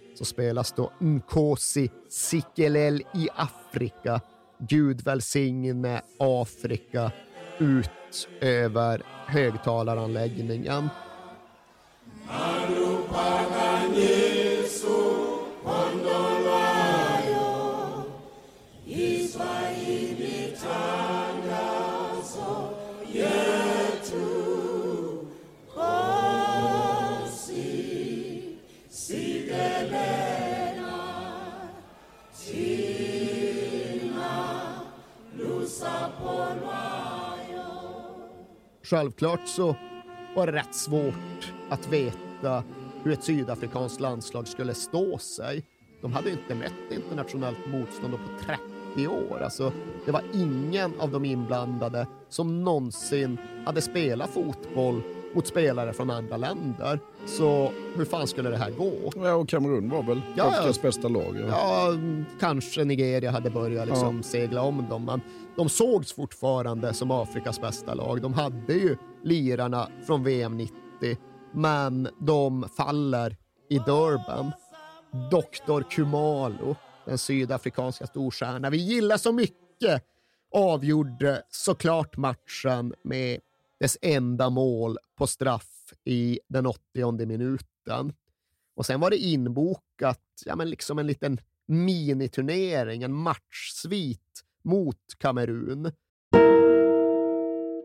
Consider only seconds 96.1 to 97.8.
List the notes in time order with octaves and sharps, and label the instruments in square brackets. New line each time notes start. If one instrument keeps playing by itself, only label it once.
[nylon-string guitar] E4 A#4